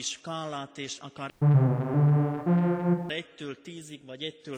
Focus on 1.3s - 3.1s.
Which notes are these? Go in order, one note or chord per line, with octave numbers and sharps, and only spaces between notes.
D3
C3
B2
C3
D3
F3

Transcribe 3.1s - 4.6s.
egytől tízig vagy egytől